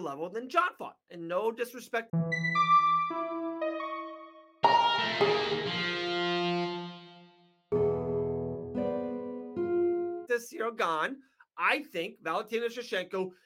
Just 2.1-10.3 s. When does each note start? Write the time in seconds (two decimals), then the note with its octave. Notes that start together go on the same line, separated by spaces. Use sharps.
2.13 E3
2.32 B6
2.55 D6
3.10 E4
3.61 D#5
3.80 C#6
4.64 A#4 A#5
4.98 F3 A3
5.21 D#3 A#3 G#4
5.66 F3
7.72 E2 B2 G#4 A4
8.75 B3 C5 D5
9.56 F4